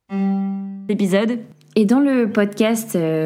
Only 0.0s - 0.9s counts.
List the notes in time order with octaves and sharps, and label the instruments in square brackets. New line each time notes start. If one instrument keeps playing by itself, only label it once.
[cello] G3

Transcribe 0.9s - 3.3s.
épisodes. Et dans le podcast,